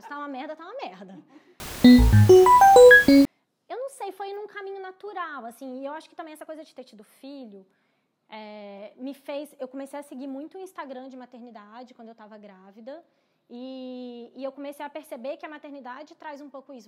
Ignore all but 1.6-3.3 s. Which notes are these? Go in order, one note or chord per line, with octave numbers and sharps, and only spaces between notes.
B3
A1
G#2
F#4
B5
G5
B4
G#6
C#4